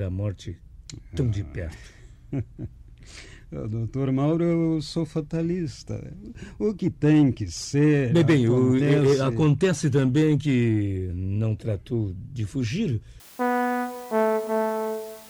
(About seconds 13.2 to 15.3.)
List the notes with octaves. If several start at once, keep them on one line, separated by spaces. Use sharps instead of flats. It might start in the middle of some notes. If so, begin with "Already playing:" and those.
B3
A3
A3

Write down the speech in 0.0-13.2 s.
a morte tão de perto. Ô, Doutor Mauro, eu sou fatalista. O que tem que ser. Bem, bem, o- eh, acontece. eh, acontece também que não tratou de fugir